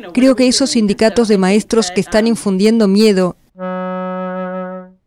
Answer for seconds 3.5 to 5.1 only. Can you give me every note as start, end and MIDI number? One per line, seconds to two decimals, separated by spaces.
3.58 4.91 54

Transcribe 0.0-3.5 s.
creo que esos sindicatos de maestros que están infundiendo miedo